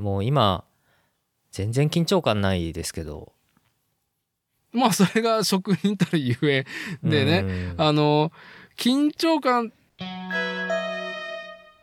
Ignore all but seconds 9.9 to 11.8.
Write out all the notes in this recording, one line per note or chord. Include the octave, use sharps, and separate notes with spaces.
F#3
B4 E5 G#6
D#5 E5